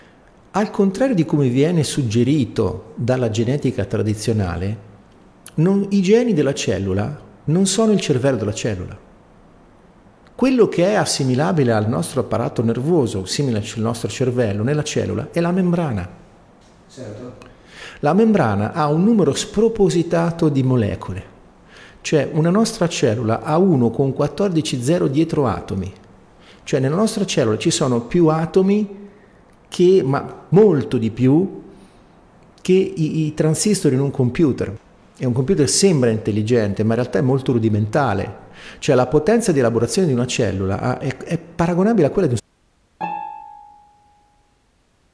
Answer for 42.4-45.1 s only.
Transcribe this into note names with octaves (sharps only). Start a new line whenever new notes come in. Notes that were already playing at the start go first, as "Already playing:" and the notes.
G#5 A5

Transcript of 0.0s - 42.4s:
al contrario di come viene suggerito dalla genetica tradizionale, non, i geni della cellula non sono il cervello della cellula. Quello che è assimilabile al nostro apparato nervoso, simile al nostro cervello, nella cellula, è la membrana. Certo. La membrana ha un numero spropositato di molecole, cioè una nostra cellula ha uno con 14 zero dietro atomi. Cioè nella nostra cellula ci sono più atomi che, ma molto di più, che i, i transistor in un computer. E un computer sembra intelligente, ma in realtà è molto rudimentale. Cioè la potenza di elaborazione di una cellula è, è paragonabile a quella di un